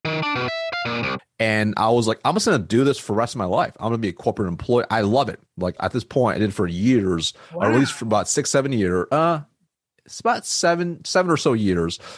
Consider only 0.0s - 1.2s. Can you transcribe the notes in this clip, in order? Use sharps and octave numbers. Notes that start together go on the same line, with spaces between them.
D#3
D4
B2
E5
F5
A#2
C2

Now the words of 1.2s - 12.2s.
And I was like, I'm just going to do this for the rest of my life. I'm going to be a corporate employee. I love it. Like at this point, I did for years, wow. or at least for about six, seven years. Uh, it's about seven, seven or so years.